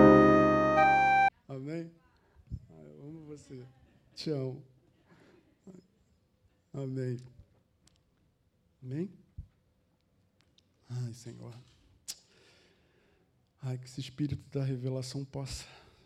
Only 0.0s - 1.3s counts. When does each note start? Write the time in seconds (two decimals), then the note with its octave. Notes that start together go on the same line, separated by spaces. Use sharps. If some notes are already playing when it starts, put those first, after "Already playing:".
Already playing: C#2 C3 G3 C4 D#4 D#5
0.77 G5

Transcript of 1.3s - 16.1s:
Amém? Ah, eu amo você. Te amo. Amém. Amém? Ai, Senhor. Ai, que esse espírito da revelação possa